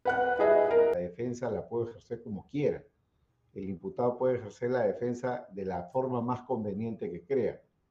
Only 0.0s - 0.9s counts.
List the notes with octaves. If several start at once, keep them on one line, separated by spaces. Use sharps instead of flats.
B4 F#5 F#6
E4 G#4 D#5 E5
A#4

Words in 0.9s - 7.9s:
defensa la puedo ejercer como quiera el imputado puede ejercer la defensa de la forma más conveniente que crea.